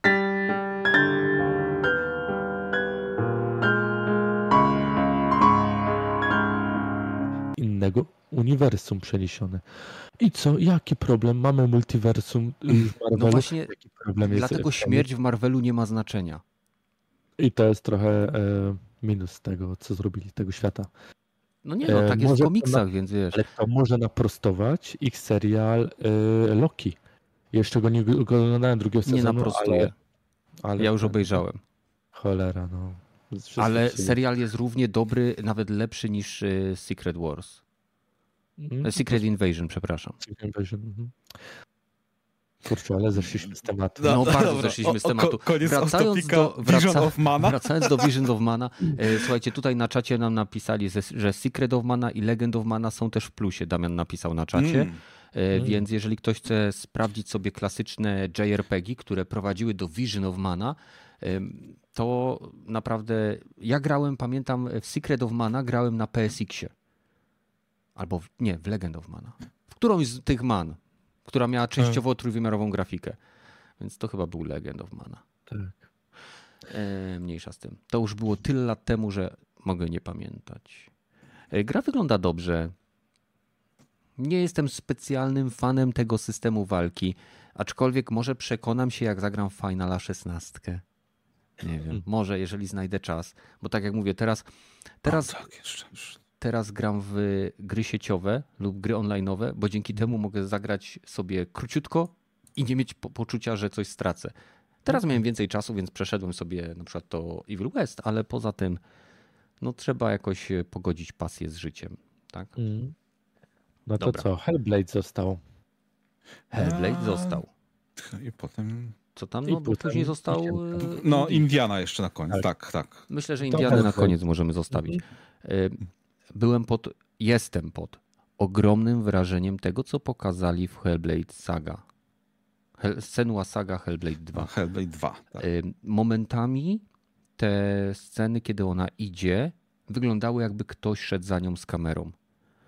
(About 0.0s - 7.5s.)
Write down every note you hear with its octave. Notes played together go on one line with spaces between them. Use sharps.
G3 A6 B6
G3
G#6
D3 G6 A6
D#2
B3 F6 G6
G3
B3 F#6 G#6
A#2
G#3 F6 G6
G#3
C#2 B5 C#6
C#2
C6
G#2 B5 C#6
G#3
G#6
G#2 F6 G6
G#2
C#3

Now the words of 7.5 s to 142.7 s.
innego uniwersum przeniesione. I co? Jaki problem? Mamy multiversum w Marvelu. No właśnie, dlatego śmierć w Marvelu nie ma znaczenia. I to jest trochę e, minus tego, co zrobili, tego świata. No nie, no tak e, jest w komiksach, na, więc wiesz. Ale to może naprostować ich serial e, Loki. Jeszcze go nie oglądałem drugiego sezonu, Nie naprostuje. Ale, ale ja już obejrzałem. Cholera, no. Ale serial jest równie dobry, nawet lepszy niż e, Secret Wars. Mm, Secret Invasion, przepraszam. Secret Invasion. Mhm. Kurczę, ale zeszliśmy z tematu. No, no bardzo dobra. zeszliśmy z tematu. O, koniec wracając do, wraca, of Mana. Wracając do Vision of Mana. E, słuchajcie, tutaj na czacie nam napisali, że Secret of Mana i Legend of Mana są też w plusie. Damian napisał na czacie. Mm. Mm. Więc jeżeli ktoś chce sprawdzić sobie klasyczne JRPG, które prowadziły do Vision of Mana, to naprawdę ja grałem, pamiętam, w Secret of Mana grałem na PSX-ie. Albo w, nie, w Legend of Mana. W którąś z tych man która miała częściowo trójwymiarową grafikę. Więc to chyba był Legend of Mana. Tak. E, mniejsza z tym. To już było tyle lat temu, że mogę nie pamiętać. E, gra wygląda dobrze. Nie jestem specjalnym fanem tego systemu walki, aczkolwiek może przekonam się, jak zagram Finala 16. Nie wiem, może jeżeli znajdę czas, bo tak jak mówię, teraz, teraz, O, tak, jeszcze. Teraz gram w gry sieciowe lub gry online'owe, bo dzięki temu mogę zagrać sobie króciutko i nie mieć po poczucia, że coś stracę. Teraz miałem więcej czasu, więc przeszedłem sobie na przykład to Evil West, ale poza tym no trzeba jakoś e, pogodzić pasję z życiem, tak? Mm. No to Dobra. co? Hellblade został. Hellblade A, został. I potem... Co tam? I No bo później został... Indiana. e, No. Indiana jeszcze na koniec, tak, tak. Myślę, że To Indianę na koniec możemy zostawić. Mhm. Byłem pod, jestem pod ogromnym wrażeniem tego, co pokazali w Hellblade Saga. Hel, Senua Saga Hellblade 2. Hellblade 2. Tak. Momentami te sceny, kiedy ona idzie, wyglądały jakby ktoś szedł za nią z kamerą.